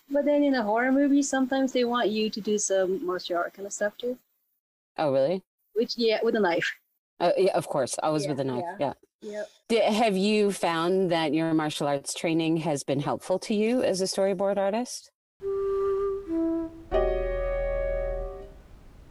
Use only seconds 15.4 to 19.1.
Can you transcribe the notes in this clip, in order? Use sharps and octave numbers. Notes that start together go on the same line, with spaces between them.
G4
E4
E1 F#4 G4 C#5 D#5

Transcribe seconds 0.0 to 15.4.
But then in a horror movie, sometimes they want you to do some martial art kind of stuff too. Oh, really? Which, yeah, with a knife. Uh, yeah, of course. Always with a knife. yeah. yeah. Yep. Have you found that your martial arts training has been helpful to you as a storyboard artist?